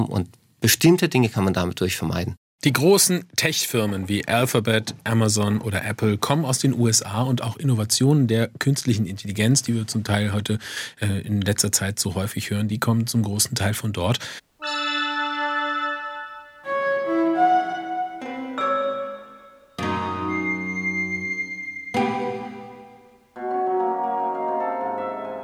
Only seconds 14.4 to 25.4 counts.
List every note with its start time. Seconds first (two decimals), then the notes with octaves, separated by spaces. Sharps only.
14.62 D4 E6 F#6 A6
16.65 C#5
17.06 E4
17.37 F#5
18.21 C4 B4
18.58 C#5 D5 E6
19.78 F#2 D#4 D#6
20.29 C7
21.94 B3 G4
23.36 B2
23.51 C#4
23.66 F#3
23.80 A#3
24.03 A#3
24.19 D#4
24.35 F5
24.48 C3
24.60 A4
24.81 G#2
24.98 E5
25.25 G#5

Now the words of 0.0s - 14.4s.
Und Bestimmte Dinge kann man damit durch vermeiden. Die großen Tech-Firmen wie Alphabet, Amazon oder Apple kommen aus den USA und auch Innovationen der künstlichen Intelligenz, die wir zum Teil heute äh, in letzter Zeit so häufig hören, die kommen zum großen Teil von dort.